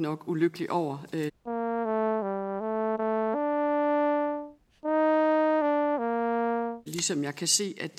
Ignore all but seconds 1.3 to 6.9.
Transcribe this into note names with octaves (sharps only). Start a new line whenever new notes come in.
A#3
A3
G3
A3
A3
D4
D#4
D4
A#3